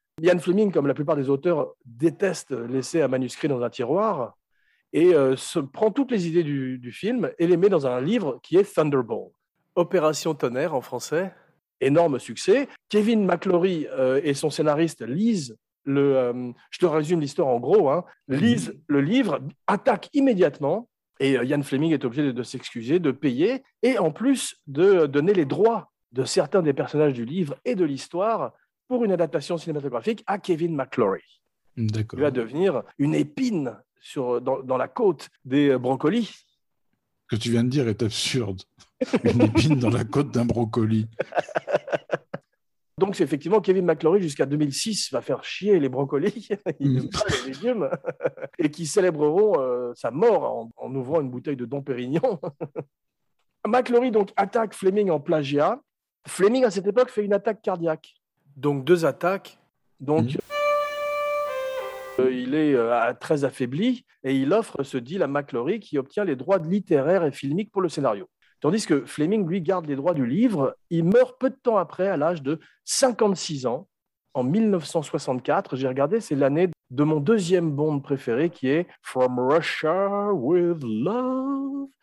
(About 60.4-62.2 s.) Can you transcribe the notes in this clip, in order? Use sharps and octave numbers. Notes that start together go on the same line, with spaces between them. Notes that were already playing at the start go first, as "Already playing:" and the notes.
D5
D5
C5
G4